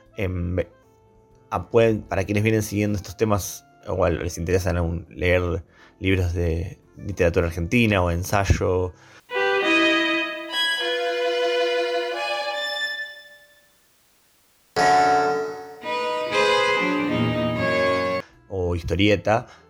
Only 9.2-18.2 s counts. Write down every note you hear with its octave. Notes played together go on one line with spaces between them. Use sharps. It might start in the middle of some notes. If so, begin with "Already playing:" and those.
G4 B4
E4 D#5
B5 G#6
F4 B4
D5 G#5
A6
F#2 D3 A4
D#4 B4
G#4 B4 C5
F#3 D4
E2 A#2 D#4
F#2 C#5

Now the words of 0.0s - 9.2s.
Em, para quienes vienen siguiendo estos temas, o les interesa leer libros de literatura argentina o ensayo